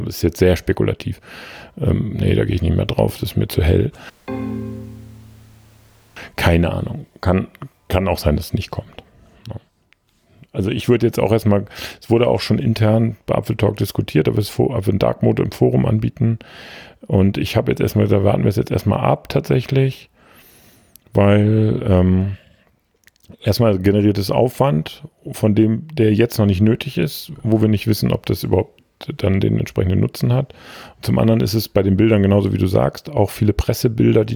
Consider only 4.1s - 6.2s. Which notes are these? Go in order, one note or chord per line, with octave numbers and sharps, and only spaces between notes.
D#2 A2 A3 C4 G4 C5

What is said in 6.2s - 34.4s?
Keine Ahnung. Kann, kann auch sein, dass es nicht kommt. Also ich würde jetzt auch erstmal, es wurde auch schon intern bei Apfel Talk diskutiert, ob wir es einen Dark Mode im Forum anbieten. Und ich habe jetzt erstmal, da warten wir es jetzt erstmal ab tatsächlich weil ähm, erstmal generiert es Aufwand, von dem der jetzt noch nicht nötig ist, wo wir nicht wissen, ob das überhaupt dann den entsprechenden Nutzen hat. Zum anderen ist es bei den Bildern genauso wie du sagst, auch viele Pressebilder, die